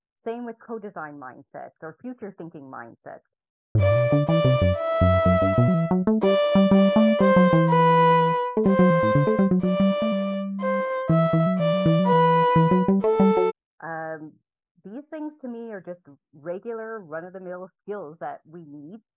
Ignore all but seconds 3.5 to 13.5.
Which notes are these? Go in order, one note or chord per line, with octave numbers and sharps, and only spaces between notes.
A2
G2 D5
A2
B2
D3
E3 D5
C3
F#2
E5
F#2
F#2
G2
B2
F#3
E3
F#3
A3
G3 D5
G3
G3 D5
A3
G3 C5
F#3
E3
B4
A3
G3 C5
F#3
E3
A2
D3
A3
G3
F#3
F#3 D5
G3
A3
G3
C5
E3 E5
E3
F#3
E3 D5
F#3
E3
F#3
B4
E3
E3
F#3
G3
A3 A4
G3
F#3